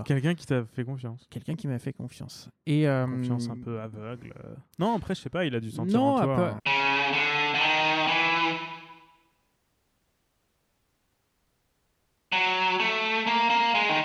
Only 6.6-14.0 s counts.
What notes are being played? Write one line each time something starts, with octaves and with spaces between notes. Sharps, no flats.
C#3
D3
D3
D#3
E3
F#3
A3
A#3
A#3
G#3
D#3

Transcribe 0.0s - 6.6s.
Quelqu'un qui t'a fait confiance. Quelqu'un qui m'a fait confiance. Et euh, Confiance un peu aveugle. Non, après, je sais pas, il a dû sentir Non, en toi.